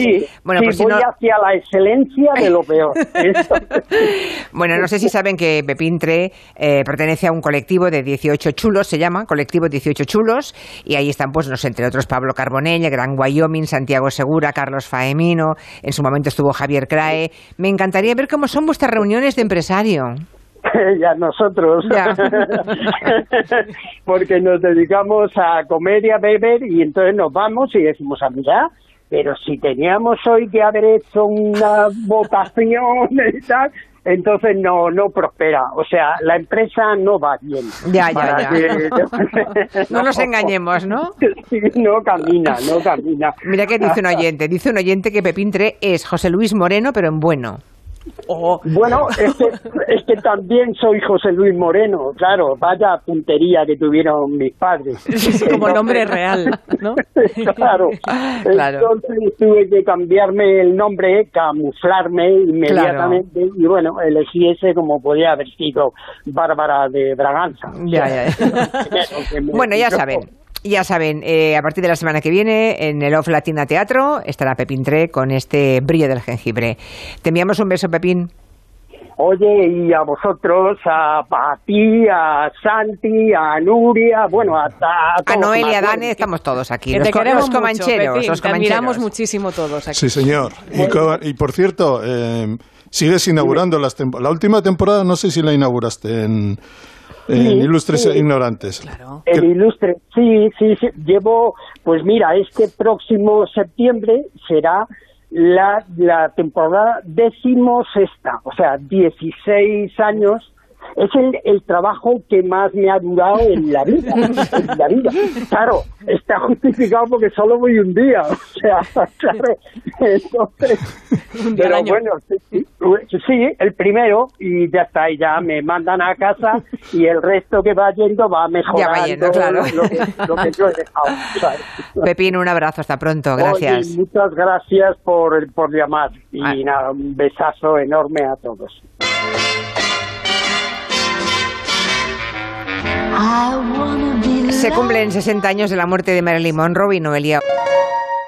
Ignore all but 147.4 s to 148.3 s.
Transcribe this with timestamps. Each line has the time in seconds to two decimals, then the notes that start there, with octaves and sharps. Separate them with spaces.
147.41 C#5
147.49 F5
147.58 A#5
147.66 C#5
147.75 A#5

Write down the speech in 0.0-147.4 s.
Sí, bueno, sí, pues si voy no, hacia la excelencia de lo peor. Bueno, no sé si saben que Pepín Tre eh, pertenece a un colectivo de 18 chulos, se llama, colectivo 18 chulos, y ahí están, pues, no sé, entre otros Pablo Carbonell, el Gran Wyoming, Santiago Segura, Carlos Faemino, en su momento estuvo Javier Crae. Me encantaría ver cómo son vuestras reuniones de empresario. ya nosotros. Ya. Porque nos dedicamos a comer y a beber y entonces nos vamos y decimos, a mira, pero si teníamos hoy que haber hecho una votación y tal, entonces no no prospera. O sea, la empresa no va bien. Ya, ya, ya. no, nos engañemos, ¿no? no camina, no camina. Mira que dice un oyente, dice un oyente que Pepín 3 es José Luis Moreno, pero en bueno. Bueno, es que, es que también soy José Luis Moreno, claro, vaya puntería que tuvieron mis padres. como nombre real, ¿no? claro. Entonces tuve que cambiarme el nombre, camuflarme inmediatamente y bueno, elegí ese como podía haber sido Bárbara de Braganza. Ya, ya. bueno, ya saben. Ya saben, eh, a partir de la semana que viene en el Off Latina Teatro estará Pepín Tre con este brillo del jengibre. Te enviamos un beso, Pepín. Oye, y a vosotros, a, ti, a Santi, a Nuria, bueno, a, a, Noel y a Dane, estamos todos aquí. los, te queremos los comancheros. los admiramos muchísimo todos aquí. Sí, señor. Y, por cierto, eh, sigues inaugurando las la última temporada, no sé si la inauguraste en ilustres ignorantes. El ilustre, sí, sí, sí, llevo, pues mira, este próximo septiembre será la, la temporada decimosexta, o sea, 16 años es el, el trabajo que más me ha durado en la vida, en la vida. Claro, está justificado porque solo voy un día, o sea, claro, entonces, pero bueno, sí, sí, el primero y ya está, y ya me mandan a casa y el resto que va yendo va mejorando ya va yendo, claro. lo, que, lo que yo he dejado. Pepín, un abrazo, hasta pronto, gracias. muchas gracias por, por llamar y ah. nada, un besazo enorme a todos. I wanna be Se cumplen 60 años de la muerte de Marilyn Monroe y Noelia